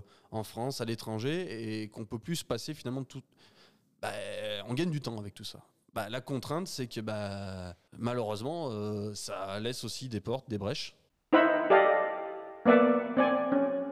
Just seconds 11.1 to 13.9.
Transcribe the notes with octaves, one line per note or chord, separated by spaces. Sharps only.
D#4 E4 C5 E5 F#5 B5
G4 A4 D5 D#5 F5
A#3 B3 D5 E5 F#5
C4 D5 G#5
C#4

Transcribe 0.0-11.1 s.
en France, à l'étranger, et qu'on peut plus se passer finalement de tout. Bah, on gagne du temps avec tout ça. Bah, la contrainte, c'est que bah, malheureusement, euh, ça laisse aussi des portes, des brèches,